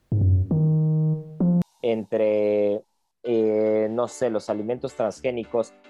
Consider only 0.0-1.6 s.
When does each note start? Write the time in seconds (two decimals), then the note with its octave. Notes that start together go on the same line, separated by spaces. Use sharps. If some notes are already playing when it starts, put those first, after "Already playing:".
0.12 G#2
0.21 F#2
0.51 D#3
1.40 F3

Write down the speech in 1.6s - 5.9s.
entre, eh, no sé, los alimentos transgénicos